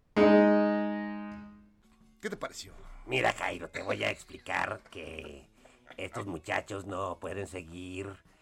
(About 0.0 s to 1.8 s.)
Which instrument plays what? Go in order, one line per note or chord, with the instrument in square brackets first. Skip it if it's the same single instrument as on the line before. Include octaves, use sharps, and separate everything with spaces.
[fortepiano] G#3 D#4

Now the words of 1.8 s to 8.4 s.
¿Qué te pareció? Mira, Jairo, te voy a explicar que estos muchachos no pueden seguir.